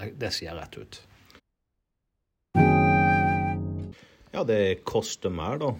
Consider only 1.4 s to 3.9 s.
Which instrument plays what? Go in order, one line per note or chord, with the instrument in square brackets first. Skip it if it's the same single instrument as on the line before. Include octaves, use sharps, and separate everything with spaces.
[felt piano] F#1 D#3 C4 [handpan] F#3 G#4 [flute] G5